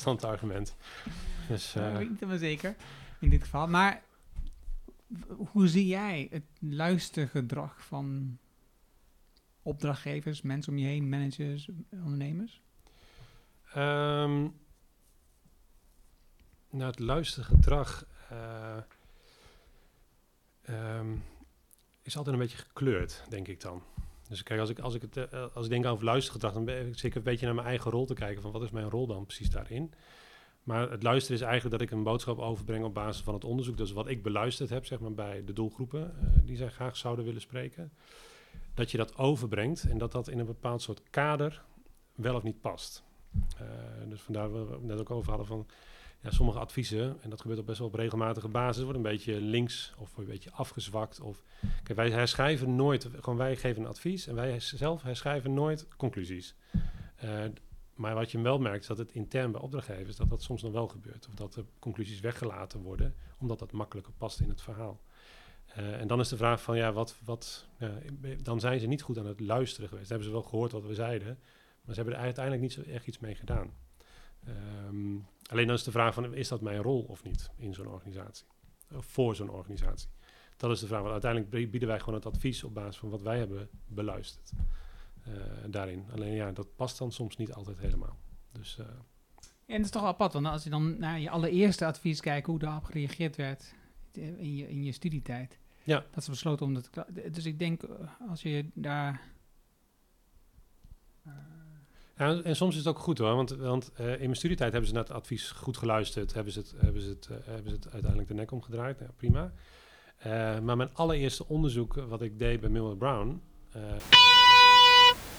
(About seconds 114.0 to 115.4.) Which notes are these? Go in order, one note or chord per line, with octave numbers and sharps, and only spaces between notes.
B4